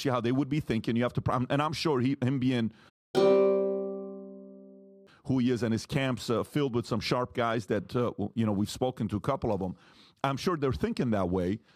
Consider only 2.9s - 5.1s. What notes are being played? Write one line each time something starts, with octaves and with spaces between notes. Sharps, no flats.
G3 C4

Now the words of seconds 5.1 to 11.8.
who he is and his camps uh, filled with some sharp guys that, uh, you know, we've spoken to a couple of them. I'm sure they're thinking that way.